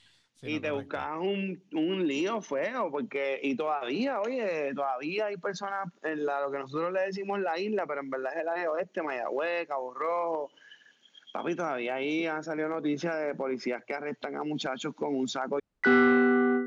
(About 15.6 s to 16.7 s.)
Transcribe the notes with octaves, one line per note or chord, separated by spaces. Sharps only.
B3 G4 F#6 B6